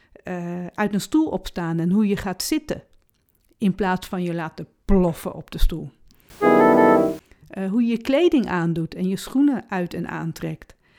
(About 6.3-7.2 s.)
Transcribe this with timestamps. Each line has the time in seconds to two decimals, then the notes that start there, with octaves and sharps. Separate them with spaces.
6.42 F#2 D#3 G3 B3 E4 G#4
6.59 A4
6.77 A4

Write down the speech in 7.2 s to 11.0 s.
Uh, hoe je je kleding aandoet en je schoenen uit en aantrekt.